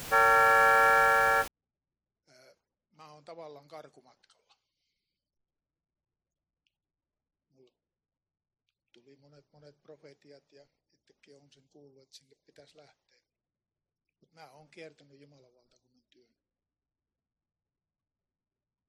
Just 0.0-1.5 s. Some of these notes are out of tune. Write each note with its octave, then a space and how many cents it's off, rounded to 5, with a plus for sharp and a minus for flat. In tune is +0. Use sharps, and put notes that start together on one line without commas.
A#4 -40 C#5 +30 G5 -20